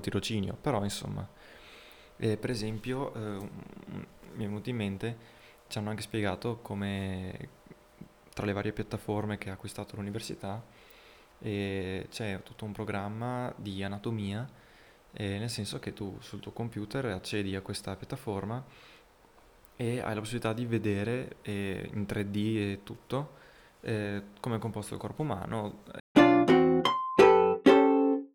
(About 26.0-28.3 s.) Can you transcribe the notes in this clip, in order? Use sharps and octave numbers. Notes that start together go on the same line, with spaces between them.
B1 D4 F4 D5
E2 C4 F#4
C6
F#2 G4 A4 B4
C#4 G4 A4 C5